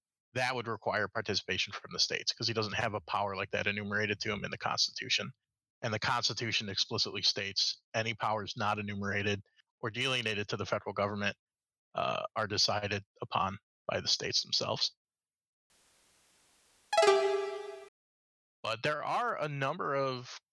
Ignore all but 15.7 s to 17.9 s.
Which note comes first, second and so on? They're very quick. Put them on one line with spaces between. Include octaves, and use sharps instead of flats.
G#5 E5 G#4 G4